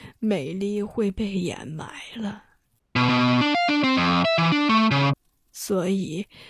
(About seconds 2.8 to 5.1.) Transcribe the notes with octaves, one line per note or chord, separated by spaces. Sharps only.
B2
B2
D4
F5
D4
C4
F2
E5
E3
D4
A3
C#3